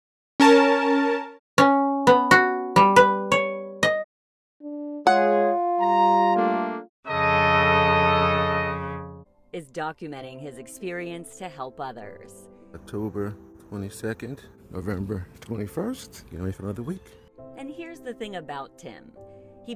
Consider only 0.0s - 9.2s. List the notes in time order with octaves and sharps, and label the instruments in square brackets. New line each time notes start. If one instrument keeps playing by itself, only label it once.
[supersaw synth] C#4 A#4 A5
[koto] C#4
B3
F#4
G3
B4
C#5
D#5
[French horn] D4
[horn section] G#3 G#4 [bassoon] F4 [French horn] C#5 [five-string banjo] F#5
[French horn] G3 [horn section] A#5
[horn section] A3 A#3 D4
[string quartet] F2 C#3 [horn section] A4 D#5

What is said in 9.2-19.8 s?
is documenting his experience to help others. October 22nd, November 21st, getting ready for another week. And here's the thing about Tim he